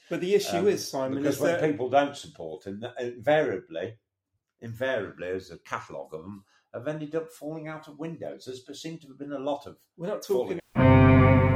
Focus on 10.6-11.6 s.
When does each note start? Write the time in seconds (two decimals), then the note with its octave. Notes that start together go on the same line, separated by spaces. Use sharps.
10.77 G1 C3